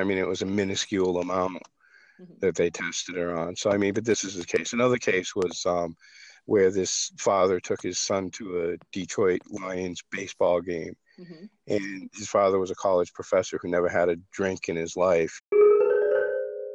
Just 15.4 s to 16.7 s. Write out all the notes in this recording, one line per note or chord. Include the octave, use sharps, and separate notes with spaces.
G#4
A4
A#4
B4
C#5
D5
C5
C#5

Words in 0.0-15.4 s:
I mean, it was a minuscule amount, mm-hmm. that they tested her on. So I mean, but this is the case. Another case was um, where this father took his son to a Detroit Lions baseball game, mm-hmm. and his father was a college professor who never had a drink in his life,